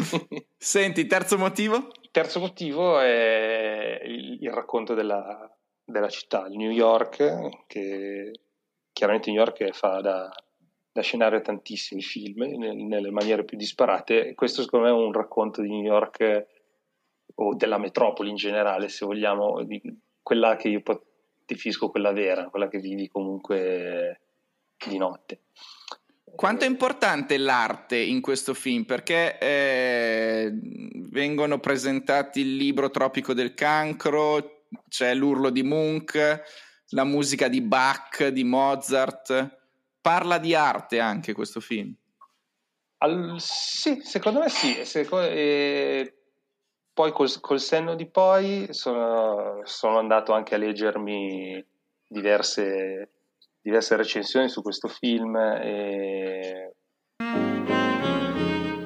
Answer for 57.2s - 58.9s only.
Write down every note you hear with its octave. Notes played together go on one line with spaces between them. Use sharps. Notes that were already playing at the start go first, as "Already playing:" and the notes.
Already playing: A#3
G#2 F#3 C4 D#4
G#2 F#3 A#3 C4 D#4
C#2 C3 F3 A#3 C#4
F2 C#3 F3 G#3 D#4